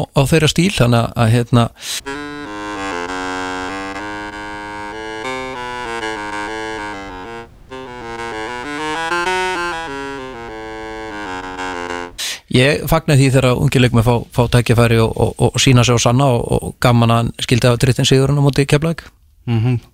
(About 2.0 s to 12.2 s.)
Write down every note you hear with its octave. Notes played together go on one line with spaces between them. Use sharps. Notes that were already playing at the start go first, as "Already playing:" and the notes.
C#3
D3
G#2
G2
F2
F#2
G2
G2
G#2
G#2
A2
C3
B2
A#2
A2
G#2
G#2
A2
G#2
G2
F#2
A#2
C3
B2
A#2
A#2
A2
B2
D3
D#3
E3
F3
F#3
F3
E3
C#3
C3
A#2
A2
G#2
F#2
F#2
F#2
F2
F2